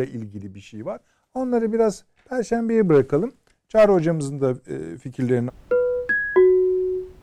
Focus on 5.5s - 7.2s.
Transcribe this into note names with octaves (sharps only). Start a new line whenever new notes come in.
B4
G#6
F#4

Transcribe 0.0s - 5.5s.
ilgili bir şey var. Onları biraz perşembeye bırakalım. Çağrı hocamızın da e, fikirlerini